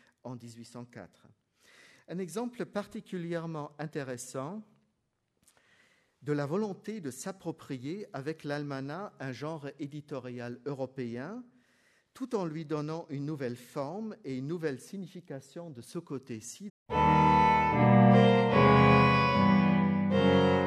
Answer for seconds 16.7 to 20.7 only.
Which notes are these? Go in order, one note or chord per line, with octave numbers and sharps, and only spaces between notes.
D#2 D#3 G3 A4 B4
B2 G3 A#3 D4
A#4 C5
E2 C3 F3 G#3 B4 C#5
G2 E3 G3 B3
F#2 C#3 F#3 A#4 C5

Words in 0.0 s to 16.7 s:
en 1804. Un exemple particulièrement intéressant de la volonté de s'approprier avec l'almanach un genre éditorial européen, tout en lui donnant une nouvelle forme et une nouvelle signification de ce côté-ci